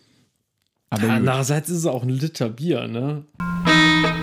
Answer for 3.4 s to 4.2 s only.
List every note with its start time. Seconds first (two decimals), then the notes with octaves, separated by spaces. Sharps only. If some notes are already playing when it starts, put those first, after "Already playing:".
Already playing: F3
3.65 E3 D#4